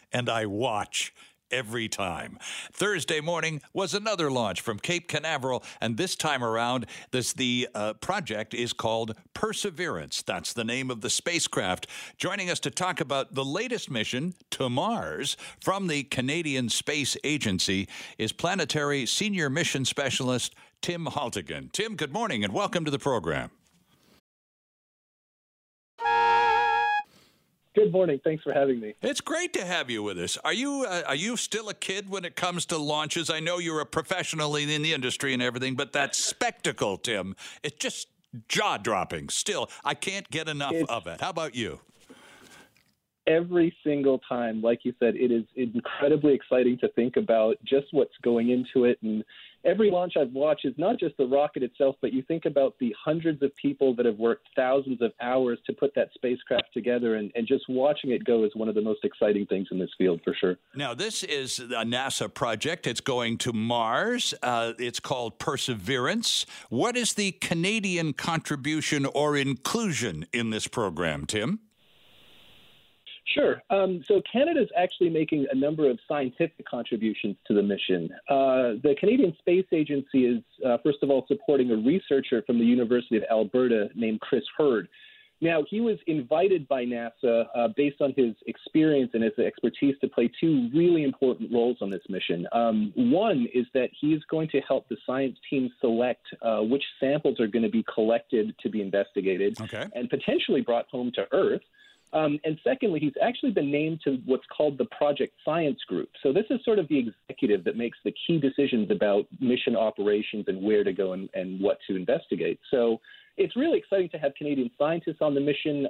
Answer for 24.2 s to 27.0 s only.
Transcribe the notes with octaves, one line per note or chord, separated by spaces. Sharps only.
A#4 G#5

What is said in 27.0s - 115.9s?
Good morning. Thanks for having me. It's great to have you with us. Are you uh, are you still a kid when it comes to launches? I know you're a professional in the industry and everything, but that spectacle, Tim, it's just jaw dropping. Still, I can't get enough it's, of it. How about you? Every single time, like you said, it is incredibly exciting to think about just what's going into it and every launch I've watched is not just the rocket itself, but you think about the hundreds of people that have worked thousands of hours to put that spacecraft together, and, and just watching it go is one of the most exciting things in this field for sure. Now, this is a NASA project. It's going to Mars. Uh, it's called Perseverance. What is the Canadian contribution or inclusion in this program, Tim? Sure. Um, so Canada is actually making a number of scientific contributions to the mission. Uh, the Canadian Space Agency is, uh, first of all, supporting a researcher from the University of Alberta named Chris Herd. Now, he was invited by NASA uh, based on his experience and his expertise to play two really important roles on this mission. Um, one is that he's going to help the science team select uh, which samples are going to be collected to be investigated okay. and potentially brought home to Earth. Um, and secondly, he's actually been named to what's called the Project Science Group. So this is sort of the executive that makes the key decisions about mission operations and where to go and, and what to investigate. So it's really exciting to have Canadian scientists on the mission.